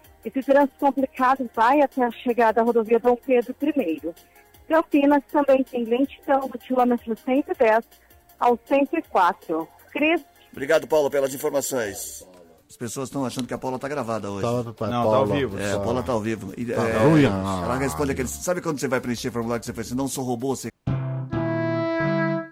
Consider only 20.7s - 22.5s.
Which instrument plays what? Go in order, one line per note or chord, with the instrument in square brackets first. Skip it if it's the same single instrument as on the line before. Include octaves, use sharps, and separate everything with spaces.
[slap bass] C3 E3 C4
[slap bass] A#2 D#3 [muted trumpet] E4
[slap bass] D3 G3